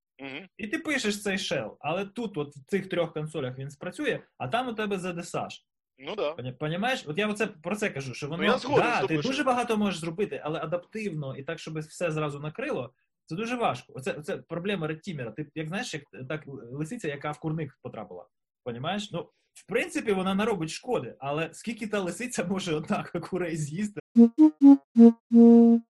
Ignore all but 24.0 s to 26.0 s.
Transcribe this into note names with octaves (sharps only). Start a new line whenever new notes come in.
A#3
D#4
C#4
A#3
A#3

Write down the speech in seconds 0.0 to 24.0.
Угу. І ти пишеш цей shell, але тут, от в цих трьох консолях він спрацює, а там у тебе ZSH. Ну да. Поня- Понімаєш? От я оце про це кажу, що воно Ну, я згоден да, ти дуже багато можеш зробити, але адаптивно і так, щоб все зразу накрило, це дуже важко. Оце, оце проблема редтімера. Ти як знаєш, як так лисиця, яка в курник потрапила. Понімаєш? Ну, в принципі, вона не робить шкоди, але скільки та лисиця може однаково курей з'їсти